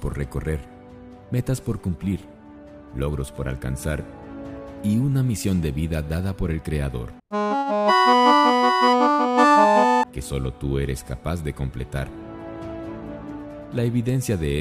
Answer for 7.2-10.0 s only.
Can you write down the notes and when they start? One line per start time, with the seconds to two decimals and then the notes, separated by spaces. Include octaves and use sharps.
7.32 G#3
7.50 C#4
7.69 G#3
7.88 F#4 B5
8.06 B3
8.25 D4
8.44 B3
8.63 F#4
8.82 B3
9.00 D4
9.19 B3
9.37 D4 A5
9.57 G#3
9.75 B3